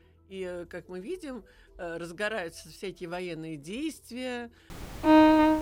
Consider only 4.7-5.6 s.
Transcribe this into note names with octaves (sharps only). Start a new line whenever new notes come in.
D#4